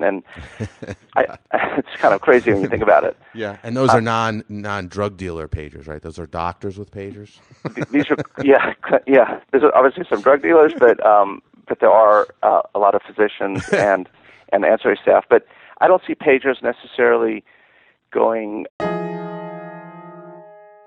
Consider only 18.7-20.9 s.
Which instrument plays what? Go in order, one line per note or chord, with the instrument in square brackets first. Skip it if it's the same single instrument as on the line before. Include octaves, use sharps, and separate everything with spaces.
[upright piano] E3 F3 [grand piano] G#4 D#5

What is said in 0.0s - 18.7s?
and I, it's kind of crazy when you think about it. Yeah, and those are non non drug dealer pagers, right? Those are doctors with pagers. These are yeah yeah. There's obviously some drug dealers, but um, but there are uh, lot of physicians and and ancillary staff. But I don't see pagers necessarily going